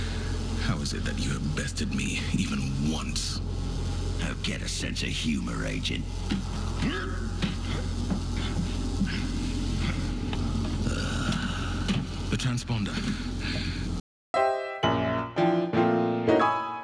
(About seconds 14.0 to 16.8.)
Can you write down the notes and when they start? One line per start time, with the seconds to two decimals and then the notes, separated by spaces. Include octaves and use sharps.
14.34 G4 C5 D#5 E5
14.83 A#1 F#2 A#2 F#7
15.36 E3 F3 D4 G5
15.73 A#2 F3 A3 C4 F4
16.27 A2 A#3 C#4 D#4 F#4
16.39 G#5 B5 C#6 D#6 E6 G#6